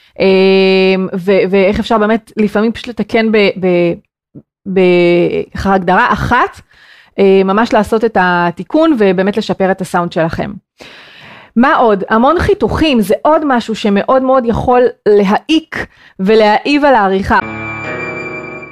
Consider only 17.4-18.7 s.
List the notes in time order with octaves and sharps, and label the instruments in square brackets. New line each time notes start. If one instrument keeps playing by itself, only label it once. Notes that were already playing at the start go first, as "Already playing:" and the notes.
[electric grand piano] D2 A2 [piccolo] D7
[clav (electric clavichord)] F2 B2 D#3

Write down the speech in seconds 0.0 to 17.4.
אמ, ואיך אפשר באמת לפעמים פשוט לתקן בהגדרה אחת, אה, ממש לעשות את התיקון ובאמת לשפר את הסאונד שלכם. מה עוד? המון חיתוכים זה עוד משהו שמאוד מאוד יכול להעיק ולהעיב על העריכה.